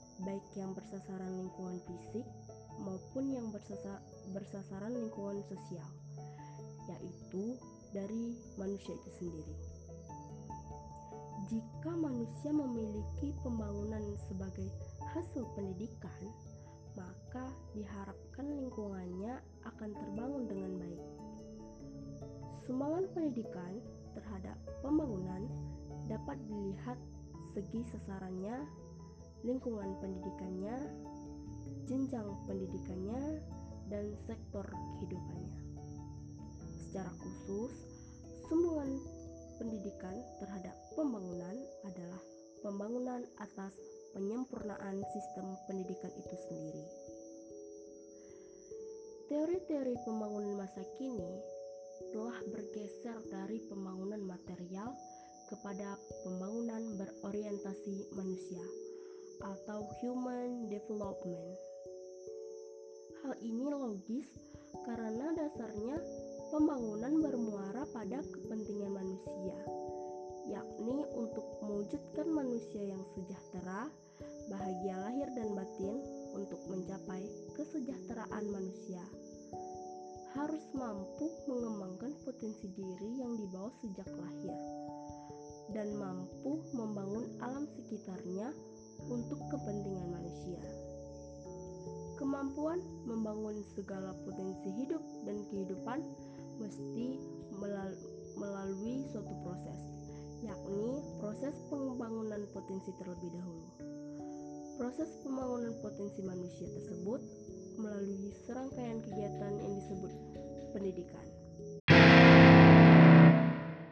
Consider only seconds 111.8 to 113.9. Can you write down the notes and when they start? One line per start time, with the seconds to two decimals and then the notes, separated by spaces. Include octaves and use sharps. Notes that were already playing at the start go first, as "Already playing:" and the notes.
111.90 E3 A#3 C4